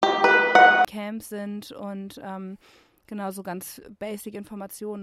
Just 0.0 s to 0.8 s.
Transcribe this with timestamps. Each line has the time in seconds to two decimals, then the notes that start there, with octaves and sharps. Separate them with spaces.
0.03 G4
0.24 B4
0.55 F#5